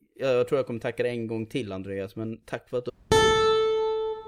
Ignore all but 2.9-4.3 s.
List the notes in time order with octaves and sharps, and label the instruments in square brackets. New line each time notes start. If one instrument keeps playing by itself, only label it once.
[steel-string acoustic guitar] A4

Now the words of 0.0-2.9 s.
jag tror jag kommer tacka dig en gång till Andreas, men tack för att du